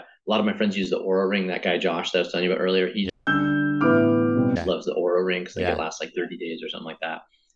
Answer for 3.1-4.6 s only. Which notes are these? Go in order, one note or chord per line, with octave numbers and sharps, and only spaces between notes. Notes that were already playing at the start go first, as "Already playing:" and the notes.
D3 G3 D4 E6 G6
A2 E3 B3 D6 F6
B2 G3 C4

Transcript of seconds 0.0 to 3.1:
A lot of my friends use the Oura Ring. That guy Josh that I was telling you about earlier, he yeah.